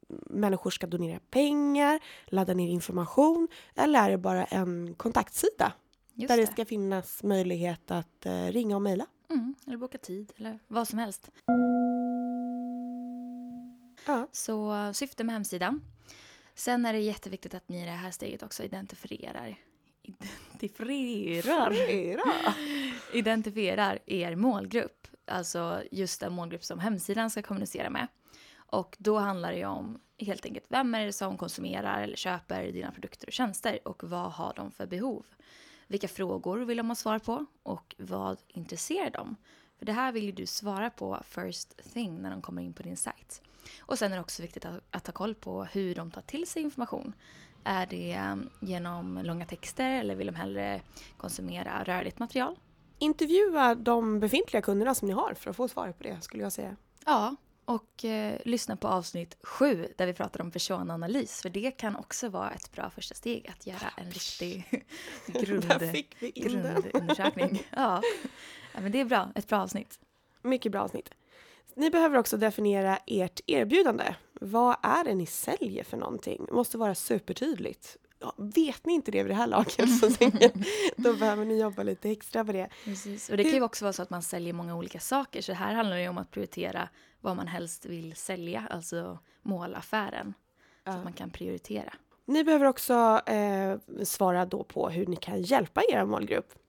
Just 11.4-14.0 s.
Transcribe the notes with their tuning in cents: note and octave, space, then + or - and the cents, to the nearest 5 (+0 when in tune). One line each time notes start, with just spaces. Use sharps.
B3 +0 F5 +0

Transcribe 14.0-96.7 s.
Ja. Så eh, syfte med hemsidan. Sen är det jätteviktigt att ni i det här steget också identifierar identifierar, identifierar er målgrupp. Alltså just den målgrupp som hemsidan ska kommunicera med. Och då handlar det ju om helt enkelt vem är det som konsumerar eller köper dina produkter och tjänster och vad har de för behov? Vilka frågor vill de ha svar på och vad intresserar dem? För det här vill ju du svara på first thing när de kommer in på din sajt. Och sen är det också viktigt att, att ha koll på hur de tar till sig information. Är det um, genom långa texter eller vill de hellre konsumera rörligt material? Intervjua de befintliga kunderna som ni har för att få svar på det skulle jag säga. Ja, och eh, lyssna på avsnitt sju där vi pratar om personanalys. För det kan också vara ett bra första steg att göra en riktig grund, grundundersökning. Ja. ja, men det är bra. Ett bra avsnitt. Mycket bra avsnitt. Ni behöver också definiera ert erbjudande. Vad är det ni säljer för någonting? Det måste vara supertydligt. Ja, vet ni inte det vid det här laget så tänker jag, då behöver ni jobba lite extra på det. Precis. Och det kan ju också vara så att man säljer många olika saker. Så här handlar det ju om att prioritera vad man helst vill sälja, alltså målaffären. Så att man kan prioritera. Ni behöver också eh, svara då på hur ni kan hjälpa er målgrupp.